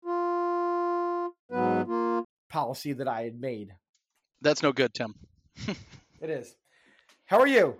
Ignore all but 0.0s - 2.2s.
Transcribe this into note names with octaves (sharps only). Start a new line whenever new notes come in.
F4
G#2 F#3 B3 B4
A#3 F4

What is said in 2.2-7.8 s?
policy that I had made. That's no good, Tim. It is. How are you?